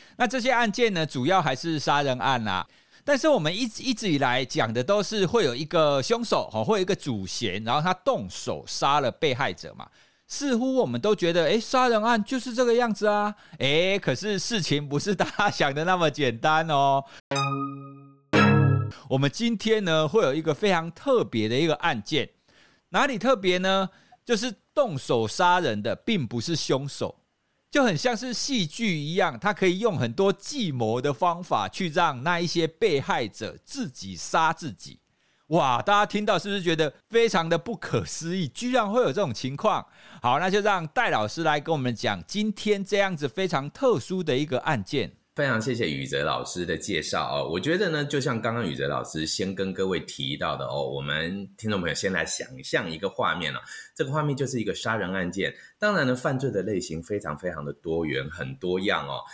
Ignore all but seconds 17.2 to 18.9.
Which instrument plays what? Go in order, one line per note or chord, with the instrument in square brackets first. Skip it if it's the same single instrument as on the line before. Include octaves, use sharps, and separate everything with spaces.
[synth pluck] C#3 D#6
G#2 C#3 A#4 E6 G#6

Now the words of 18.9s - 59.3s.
我们今天呢，会有一个非常特别的一个案件，哪里特别呢？就是动手杀人的并不是凶手，就很像是戏剧一样，他可以用很多计谋的方法去让那一些被害者自己杀自己。哇！大家听到是不是觉得非常的不可思议？居然会有这种情况？好，那就让戴老师来跟我们讲今天这样子非常特殊的一个案件。非常谢谢宇哲老师的介绍哦，我觉得呢，就像刚刚宇哲老师先跟各位提到的哦，我们听众朋友先来想象一个画面哦，这个画面就是一个杀人案件。当然呢，犯罪的类型非常非常的多元，很多样哦。